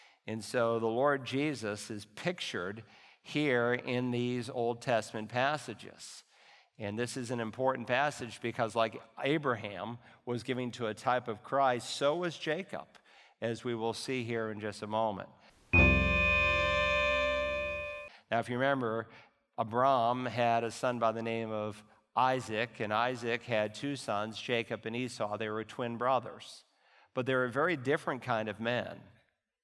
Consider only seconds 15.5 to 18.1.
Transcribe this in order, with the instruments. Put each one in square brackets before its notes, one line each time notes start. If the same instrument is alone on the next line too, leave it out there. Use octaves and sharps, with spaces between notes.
[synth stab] C2 F2 [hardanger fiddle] C5 D5 [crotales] D#7